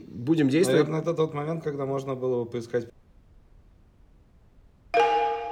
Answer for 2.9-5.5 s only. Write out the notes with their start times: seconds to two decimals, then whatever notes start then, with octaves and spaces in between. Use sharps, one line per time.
4.94 F5
4.97 A#4
5.00 G#5